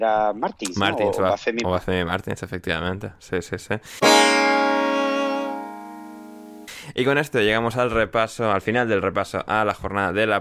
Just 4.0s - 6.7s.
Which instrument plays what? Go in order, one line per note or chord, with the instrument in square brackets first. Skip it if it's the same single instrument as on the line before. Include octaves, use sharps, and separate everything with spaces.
[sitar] G#3 A#3 D#4 [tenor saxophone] C#4